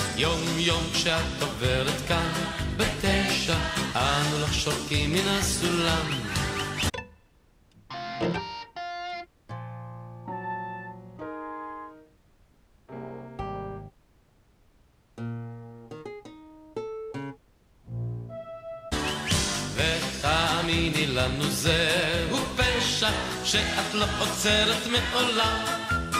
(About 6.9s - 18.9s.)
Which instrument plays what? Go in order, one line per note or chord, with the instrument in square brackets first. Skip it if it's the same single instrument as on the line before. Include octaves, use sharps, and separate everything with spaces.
[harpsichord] B4 A5
[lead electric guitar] C3 F4
[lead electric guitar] C2 [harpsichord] A2 D#3 F3
[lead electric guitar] D4 A#4 [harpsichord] G4 G5
[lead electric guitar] F4
[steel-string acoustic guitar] A#2 F3
[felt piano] F#3 [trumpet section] A5
[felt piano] D#4 A#4 [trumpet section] G#4 G#5 C6
[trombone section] C2 F#2 G#4 [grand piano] C3 A#3
[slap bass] G#1 [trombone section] G3 [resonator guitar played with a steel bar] G4
[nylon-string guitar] A#2
D#3
G#4
D#4
A4
C#3
[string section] A#1
E5